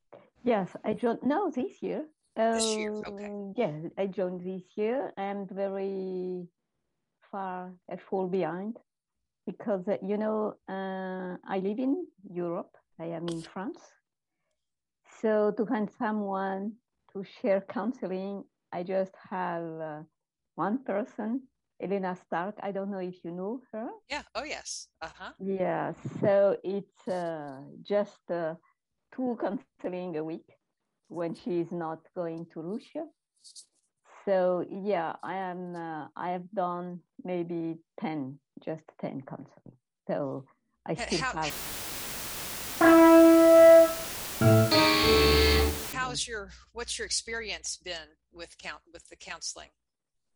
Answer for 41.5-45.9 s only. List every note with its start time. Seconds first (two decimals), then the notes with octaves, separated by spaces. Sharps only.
42.81 E4
44.41 A2 E4 F6
44.72 D#4 G4 G#4 C#5
45.03 D2 A4